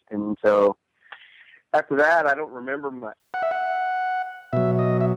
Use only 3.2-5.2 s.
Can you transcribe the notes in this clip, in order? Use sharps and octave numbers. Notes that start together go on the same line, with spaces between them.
F#5
E5
F#5
B2 F#3 E5
D#5
E5